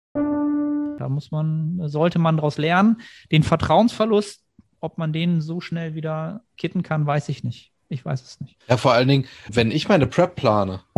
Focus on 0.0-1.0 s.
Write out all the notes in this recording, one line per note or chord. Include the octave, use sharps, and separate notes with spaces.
D4